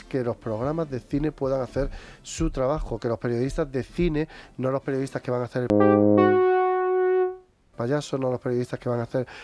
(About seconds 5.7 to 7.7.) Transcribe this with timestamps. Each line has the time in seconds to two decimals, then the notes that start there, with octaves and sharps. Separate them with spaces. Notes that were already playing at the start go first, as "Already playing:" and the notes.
Already playing: G#2
5.80 G4
6.18 F#4